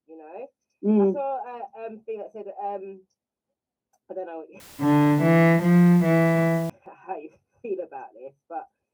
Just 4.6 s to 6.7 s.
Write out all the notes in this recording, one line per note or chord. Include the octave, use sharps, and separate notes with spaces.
D3
E3
F3
E3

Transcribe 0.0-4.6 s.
You know, I Mm, saw a um thing that said um I don't know